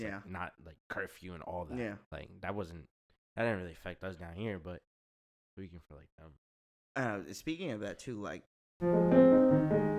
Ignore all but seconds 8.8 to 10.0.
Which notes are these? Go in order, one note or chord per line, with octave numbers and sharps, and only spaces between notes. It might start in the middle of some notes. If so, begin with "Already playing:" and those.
Already playing: F3
G#3
C4
D#4
D#3
G#3